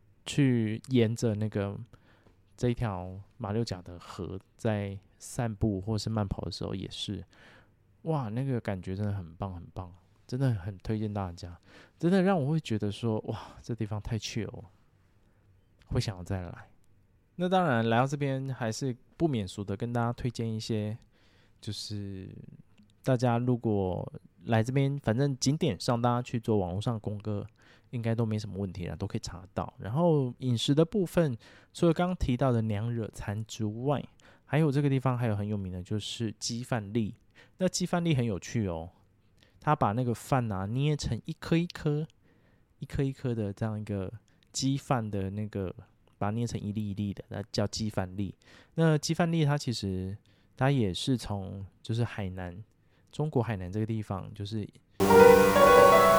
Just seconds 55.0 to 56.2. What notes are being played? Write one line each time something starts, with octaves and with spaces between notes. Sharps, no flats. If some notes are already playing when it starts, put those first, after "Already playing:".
Already playing: G2 F#3 G4
A#4
B4
C#5
B4
C#5
E5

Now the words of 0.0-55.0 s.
去沿着那个这一条马六甲的河在散步或是慢跑的时候，也是哇，那个感觉真的很棒，很棒，真的很推荐大家。真的让我会觉得说，哇，这地方太 chill，会想要再来。那当然，来到这边还是不免俗的，跟大家推荐一些，就是大家如果来这边，反正景点上大家去做网络上的功课，应该都没什么问题了，都可以查到。然后饮食的部分，除了刚刚提到的娘惹餐之外，还有这个地方还有很有名的就是鸡饭粒。那鸡饭粒很有趣哦，他把那个饭啊捏成一颗一颗、一颗一颗的这样一个鸡饭的那个。把它捏成一粒一粒的，那叫鸡饭粒。那鸡饭粒它其实它也是从就是海南，中国海南这个地方，就是